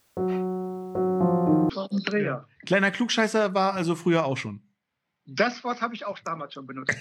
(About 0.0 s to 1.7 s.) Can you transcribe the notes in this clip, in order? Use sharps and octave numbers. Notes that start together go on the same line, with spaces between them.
F#3
F#3
F3
D#3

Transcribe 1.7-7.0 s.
Schraubendreher. Kleiner Klugscheißer war also früher auch schon. Das Wort habe ich auch damals schon benutzt.